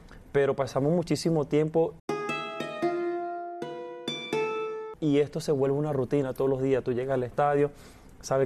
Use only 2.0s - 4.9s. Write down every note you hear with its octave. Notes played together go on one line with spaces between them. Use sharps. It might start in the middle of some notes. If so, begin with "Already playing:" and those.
G#4
E5
D#5
F4
B4
D6
A4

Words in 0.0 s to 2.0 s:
Pero pasamos muchísimo tiempo